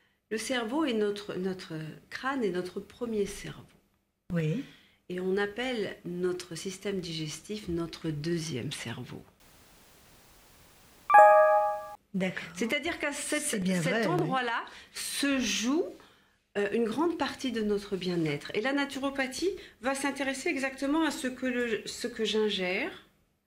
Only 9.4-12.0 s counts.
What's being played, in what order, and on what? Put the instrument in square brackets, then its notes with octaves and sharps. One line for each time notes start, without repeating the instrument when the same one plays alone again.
[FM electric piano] D6
G#5
D#5